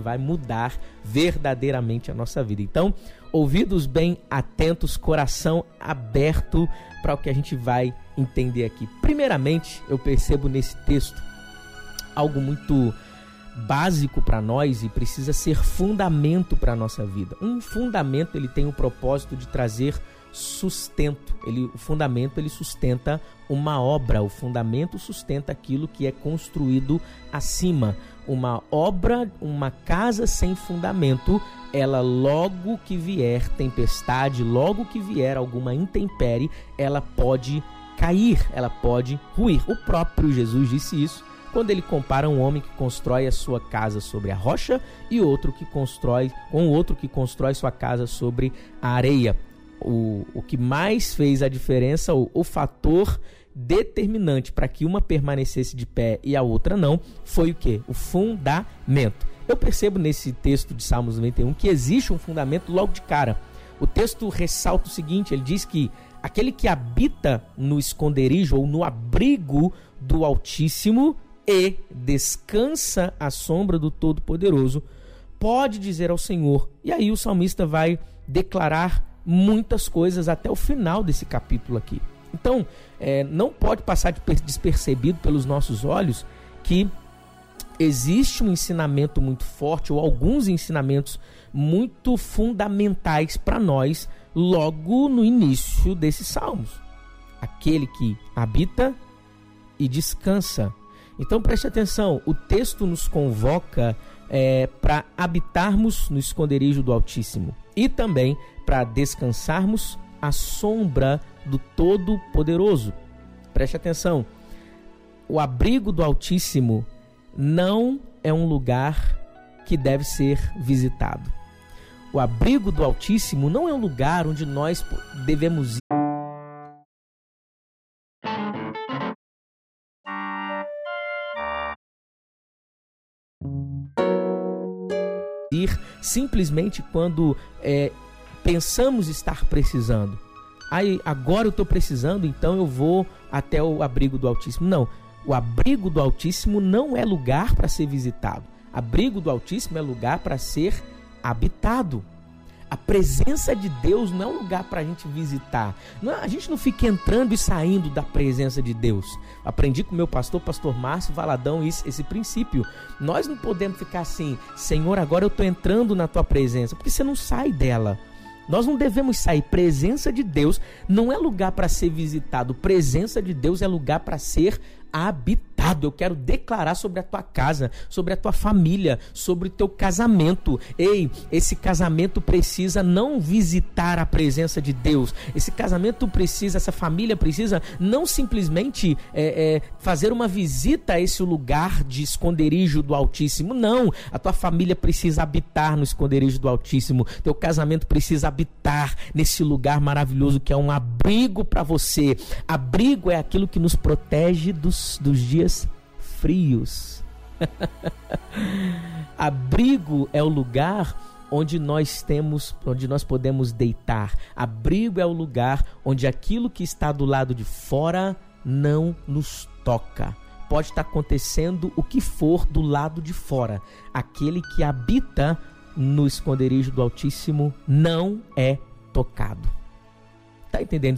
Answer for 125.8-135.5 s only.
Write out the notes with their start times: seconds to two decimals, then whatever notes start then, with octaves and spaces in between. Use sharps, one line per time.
125.91 D3
128.24 D#2 G#2 A3 A5
128.37 D3 G#3
128.54 D#2 A2 C3
128.75 A4
128.89 C#3 B3 C4
129.00 F#3 G3 A3 B3 C4
130.06 G3 D4 A#5 C#6
130.48 D5
130.85 F5 C6
131.36 D2 A#5 D6
133.41 E2 C#3
133.97 F#3 B3 E4 F#4 A#4 C#5
134.90 G#4 D5